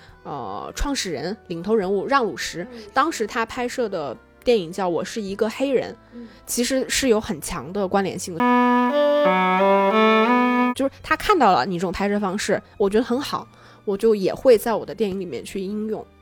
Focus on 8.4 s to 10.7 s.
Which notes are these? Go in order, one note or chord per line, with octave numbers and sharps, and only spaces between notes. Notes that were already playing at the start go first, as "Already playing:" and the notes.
Already playing: B3
D4
F#3
G3
A3
B3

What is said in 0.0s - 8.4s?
呃，创始人、领头人物让鲁什，当时他拍摄的电影叫《我是一个黑人》，其实是有很强的关联性的。